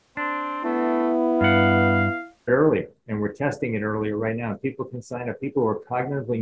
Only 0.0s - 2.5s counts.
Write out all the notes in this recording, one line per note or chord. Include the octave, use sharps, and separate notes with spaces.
C4 D4
A3 B3 E4
G2 F5 F#5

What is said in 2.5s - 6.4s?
earlier, and we're testing it earlier right now. People can sign up. People who are cognitively